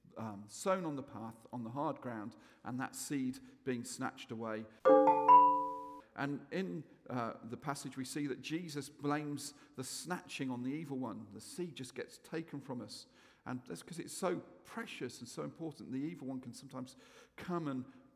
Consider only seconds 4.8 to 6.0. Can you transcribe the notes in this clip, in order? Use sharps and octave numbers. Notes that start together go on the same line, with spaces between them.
D4 A4 C5 D6
A5
B5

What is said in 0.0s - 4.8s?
um, sown on the path, on the hard ground, and that seed being snatched away.